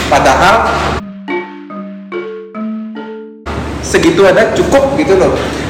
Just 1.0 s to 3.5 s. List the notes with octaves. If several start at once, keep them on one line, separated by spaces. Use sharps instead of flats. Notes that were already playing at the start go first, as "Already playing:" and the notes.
Already playing: G3
D4 F4
G3
F4 A4
A3
D4 A4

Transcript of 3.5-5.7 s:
segitu ada cukup gitu loh.